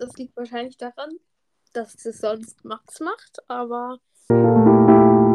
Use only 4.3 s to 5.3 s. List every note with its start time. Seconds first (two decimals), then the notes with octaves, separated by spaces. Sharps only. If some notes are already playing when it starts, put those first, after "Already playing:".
Already playing: A#2 G4 A#4
4.44 F4 A4
4.56 A3
4.66 E4 G4
4.88 A3 E4 G4